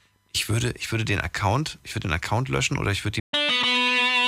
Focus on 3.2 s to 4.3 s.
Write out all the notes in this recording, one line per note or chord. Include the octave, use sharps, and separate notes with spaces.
D4
B3
B3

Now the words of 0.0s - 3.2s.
ich würde, ich würde den Account, ich würde den Account löschen oder ich würde die